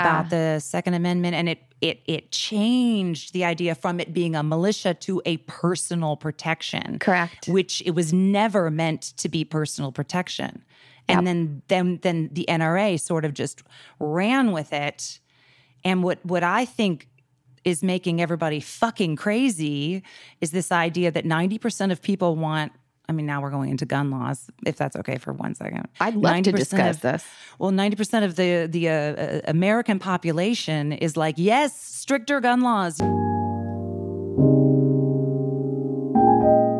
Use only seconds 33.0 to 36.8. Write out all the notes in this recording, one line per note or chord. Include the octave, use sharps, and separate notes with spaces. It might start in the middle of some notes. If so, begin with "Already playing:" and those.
Already playing: G2 F3 A#3 G#5
C#3 G3 C4 D#4
A#2 G#3 C#4 F4 G5
G#5
D#5 G5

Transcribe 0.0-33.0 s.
about the Second Amendment. And it, it, it changed the idea from it being a militia to a personal protection. Correct. Which it was never meant to be personal protection. And yep. then, then, then the NRA sort of just ran with it. And what, what I think is making everybody fucking crazy is this idea that 90% of people want I mean, now we're going into gun laws, if that's okay for one second. I'd love to discuss of- this. Well, 90% of the, the uh, uh, American population is like, yes, stricter gun laws.